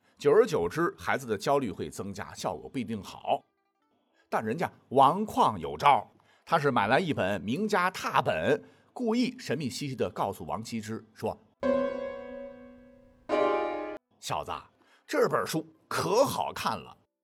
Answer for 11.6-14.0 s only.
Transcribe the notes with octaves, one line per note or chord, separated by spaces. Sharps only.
B3 C5 C#5
D#4 F4 G4 G#4 D5 D#5